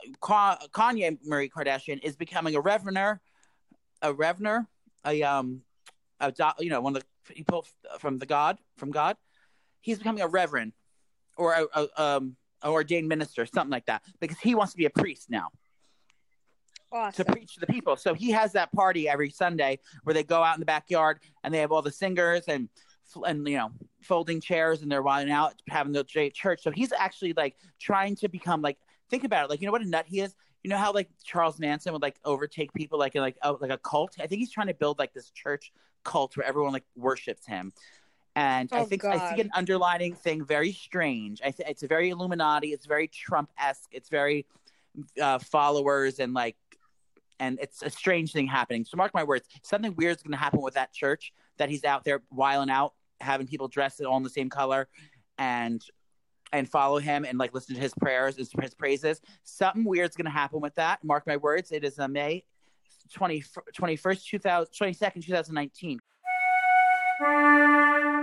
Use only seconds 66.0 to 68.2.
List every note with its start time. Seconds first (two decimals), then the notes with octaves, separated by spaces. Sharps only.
66.23 F#5
67.19 D4